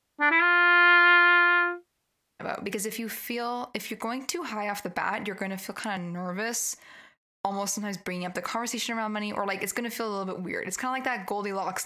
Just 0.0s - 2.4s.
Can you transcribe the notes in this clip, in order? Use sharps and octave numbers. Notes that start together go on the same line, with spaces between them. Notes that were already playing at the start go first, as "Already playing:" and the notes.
D4
E4
F4